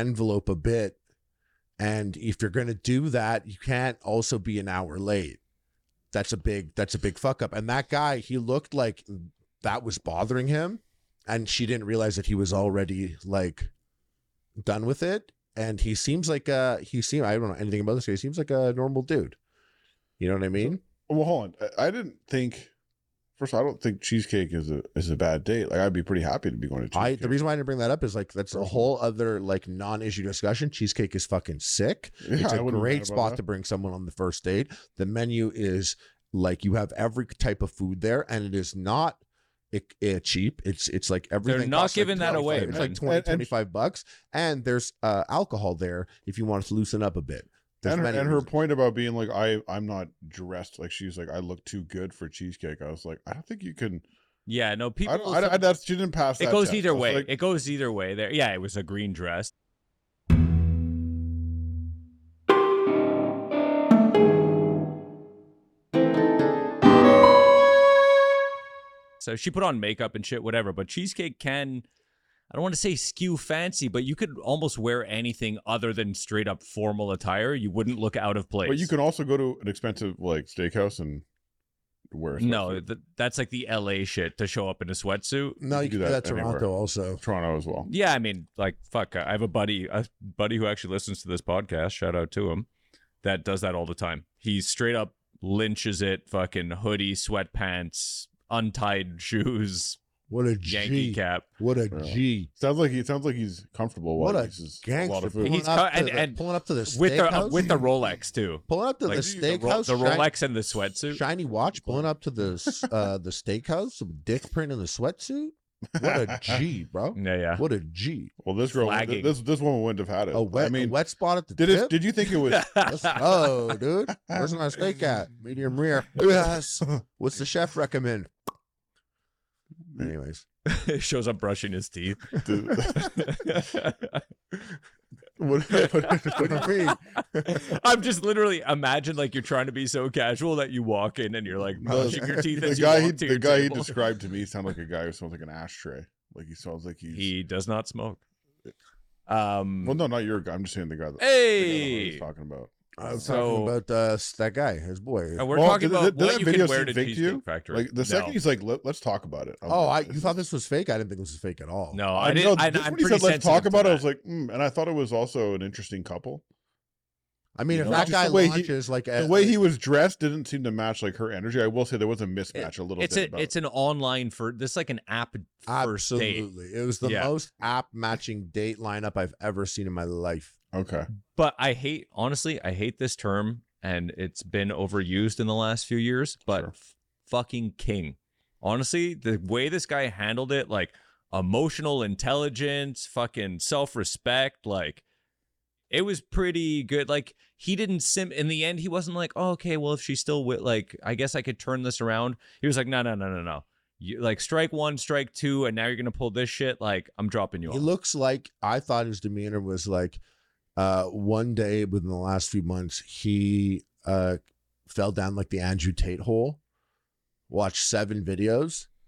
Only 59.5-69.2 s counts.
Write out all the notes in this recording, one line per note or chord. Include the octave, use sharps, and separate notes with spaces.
E2 B3
G4 C6
A2 C#4 D#4
D4 E4 D5
A3
G2 D#3 G#4
E3 A3 C4 A#4
D#4 A4
D4 G#4 A4
E2 G#2 G4
C#5
B5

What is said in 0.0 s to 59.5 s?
envelope a bit. And if you're gonna do that, you can't also be an hour late. That's a big that's a big fuck up. And that guy, he looked like that was bothering him and she didn't realize that he was already like done with it and he seems like uh he seemed i don't know anything about this guy he seems like a normal dude you know what i mean Well, hold on. I, I didn't think. First, of all, I don't think cheesecake is a is a bad date. Like, I'd be pretty happy to be going to cheesecake. i the reason why i didn't bring that up is like that's a whole other like non-issue discussion cheesecake is fucking sick Yeah, it's I a wouldn't great spot that. to bring someone on the first date the menu is like you have every type of food there and it is not it, it cheap it's it's like everything They're not costs, like, giving that away, it's man. like 20 And- and- 25 bucks and there's uh alcohol there if you want to loosen up a bit There's and her, and her point about being like I I'm not dressed like she's like I look too good for cheesecake. I was like I don't think you can. yeah, no, people. I, I, that's she didn't pass. it that goes test. Either way. like, it goes either way. There, yeah, it was a green dress.